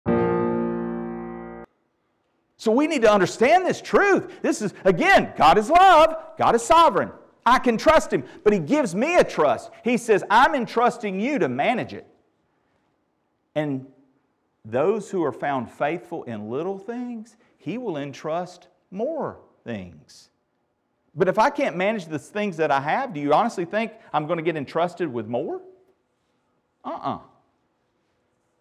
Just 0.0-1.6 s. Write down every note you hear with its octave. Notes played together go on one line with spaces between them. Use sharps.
A#1 A#2 F3 A#3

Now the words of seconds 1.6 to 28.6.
So we need to understand this truth. This is, again, God is love, God is sovereign. I can trust Him, but He gives me a trust. He says, I'm entrusting you to manage it. And those who are found faithful in little things, He will entrust more things. But if I can't manage the things that I have, do you honestly think I'm going to get entrusted with more? Uh uh-uh. uh